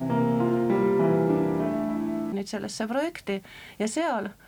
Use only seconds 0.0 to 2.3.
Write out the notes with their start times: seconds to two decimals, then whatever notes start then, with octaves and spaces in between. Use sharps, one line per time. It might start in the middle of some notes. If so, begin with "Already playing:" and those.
Already playing: C3 E3
0.10 A#3
0.40 F4
0.70 G3
0.99 E3
1.29 D4
1.59 A3
1.89 E4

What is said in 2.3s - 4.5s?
nüüd sellesse projekti. Ja seal